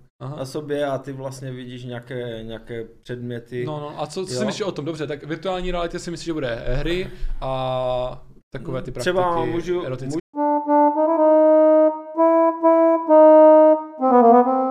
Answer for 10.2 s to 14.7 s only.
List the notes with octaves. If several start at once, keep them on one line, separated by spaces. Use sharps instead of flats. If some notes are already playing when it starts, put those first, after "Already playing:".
D4
D4
D#4
E4
D#4
E4
E4
D#4
C4
B3
A#3
B3
C4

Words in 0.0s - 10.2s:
Aha. na sobě a ty vlastně vidíš nějaké, nějaké předměty. No, no, a co, co si myslíš o tom? Dobře, tak virtuální realitě si myslíš, že bude hry a takové ty praktiky Třeba můžu, erotické.